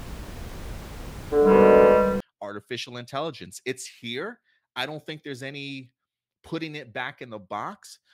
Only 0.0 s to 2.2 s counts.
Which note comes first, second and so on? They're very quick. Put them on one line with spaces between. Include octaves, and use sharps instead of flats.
D3 G#3 G3 D#3 B2